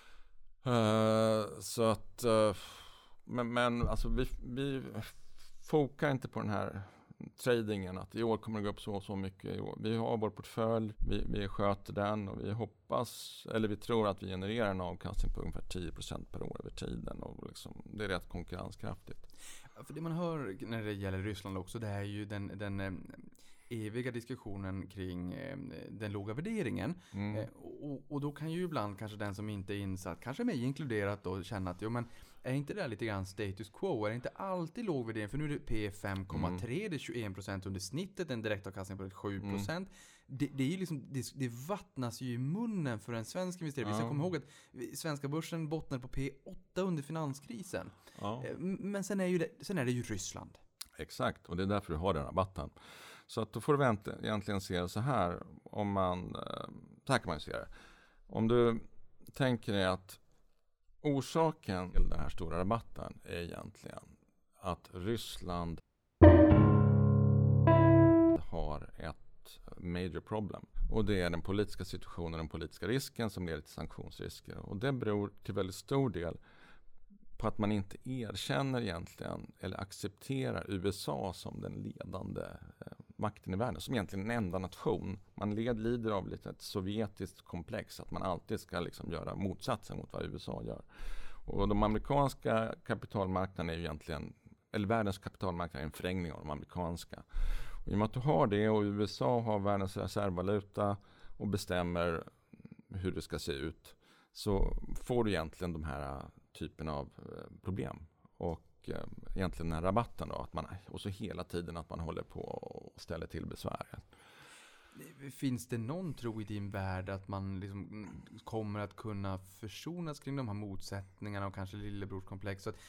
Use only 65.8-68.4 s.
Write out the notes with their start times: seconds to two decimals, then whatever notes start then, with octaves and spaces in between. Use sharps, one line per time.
66.22 F2 D#4 D5
66.51 C#2 G#2
67.67 E4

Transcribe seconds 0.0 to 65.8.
Eh, så att eh, men, men alltså vi, vi fokar inte på den här tradingen att i år kommer det gå upp så och så mycket. Vi har vår portfölj, vi, vi sköter den och vi hoppas, eller vi tror att vi genererar en avkastning på ungefär 10% per år över tiden. Och liksom, det är rätt konkurrenskraftigt. För det man hör när det gäller Ryssland också, det är ju den, den eh, eviga diskussionen kring eh, den låga värderingen. Mm. Eh, och, och, då kan ju ibland kanske den som inte är insatt, kanske mig inkluderat då, känna att jo men är inte det lite grann status quo? Är det inte alltid låg värdering? För nu är det P 5,3, mm. det är 21% under snittet, en direktavkastning på 7%. Mm. Det, det, är ju liksom, det, det, vattnas ju i munnen för en svensk investerare. Ja. Vi ska komma ihåg att svenska börsen bottnade på P8 under finanskrisen. Ja. Eh, men sen är, ju det, sen är det ju Ryssland. Exakt, och det är därför du har den rabatten. Så att då får du egentligen se det så här. Om man, eh, så här kan man ju se det. Om du tänker dig att orsaken till den här stora rabatten är egentligen att Ryssland